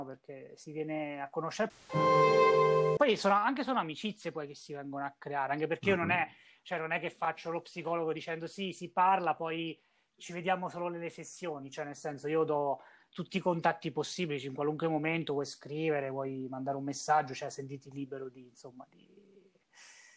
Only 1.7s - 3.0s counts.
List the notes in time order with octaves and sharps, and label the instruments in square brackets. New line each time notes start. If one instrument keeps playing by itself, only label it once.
[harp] D#3 G3 A3 [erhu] C5